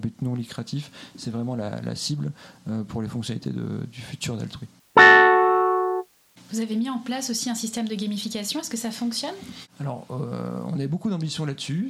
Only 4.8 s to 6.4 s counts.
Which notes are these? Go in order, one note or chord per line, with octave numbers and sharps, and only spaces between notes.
F#4 A4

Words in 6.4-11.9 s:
Vous avez mis en place aussi un système de gamification. Est-ce que ça fonctionne? Alors, euh, on a beaucoup d'ambition là-dessus.